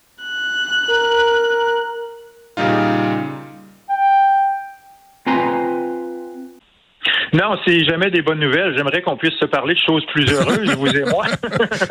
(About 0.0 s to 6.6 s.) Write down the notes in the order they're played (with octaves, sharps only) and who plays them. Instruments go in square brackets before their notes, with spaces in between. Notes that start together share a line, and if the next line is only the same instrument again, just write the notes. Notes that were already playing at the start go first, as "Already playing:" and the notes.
[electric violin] F#6
[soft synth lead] A#4
[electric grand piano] A#2 C#3 G3 D#4 F4
[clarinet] G5
[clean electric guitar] C4 F4 B4 G#5 A#5 C6